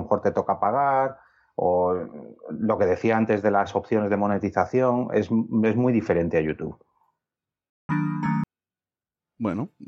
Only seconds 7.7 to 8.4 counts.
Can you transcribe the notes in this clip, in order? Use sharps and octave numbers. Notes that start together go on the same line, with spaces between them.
D#3 F#3 A#3 D4 B5
D#3 F#3 A3 C#4 A#5